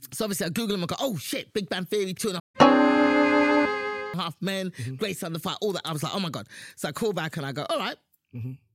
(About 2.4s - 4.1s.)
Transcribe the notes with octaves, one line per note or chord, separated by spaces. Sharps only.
E3 C4 D4 G#4 C5 C#5 G#5